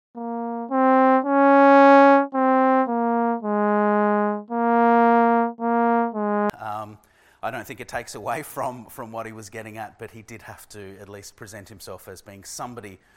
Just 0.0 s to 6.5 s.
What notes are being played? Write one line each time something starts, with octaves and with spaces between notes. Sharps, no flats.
A#3
C4
C#4
C4
A#3
G#3
A#3
A#3
G#3